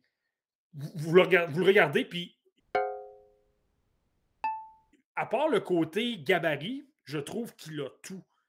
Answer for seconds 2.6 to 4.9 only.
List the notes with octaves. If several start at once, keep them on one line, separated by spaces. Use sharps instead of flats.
G#4 C5 F5 F#5 F6
A5